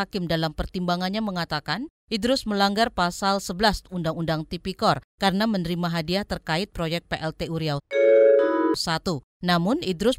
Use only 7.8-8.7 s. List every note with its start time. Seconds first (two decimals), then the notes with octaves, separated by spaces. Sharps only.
7.91 F4 G#4 A4 C#5
8.39 D#4 E4 F#4 G#4 A#4 B5